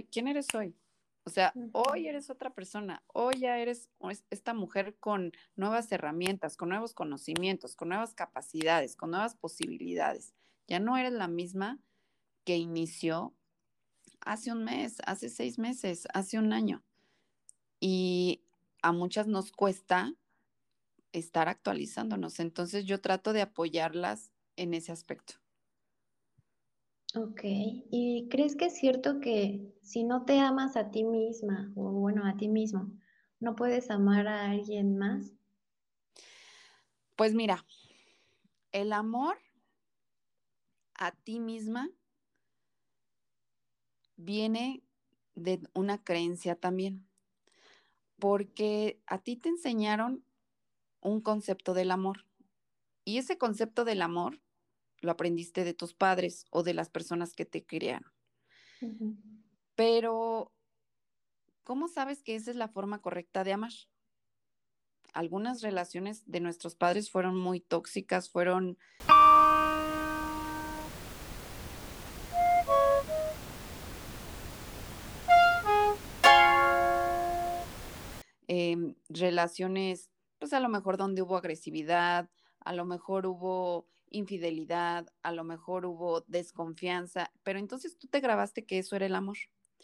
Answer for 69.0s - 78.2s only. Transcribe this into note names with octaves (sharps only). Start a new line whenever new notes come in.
D#4 D6
F5
C#5 E5 C#6
D#5
F5
G#4
F4 C#5 F5 G#5